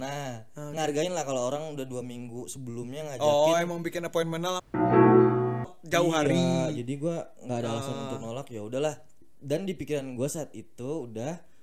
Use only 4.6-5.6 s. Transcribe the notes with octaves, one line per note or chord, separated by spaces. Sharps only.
B1
B2 A3 E4
B2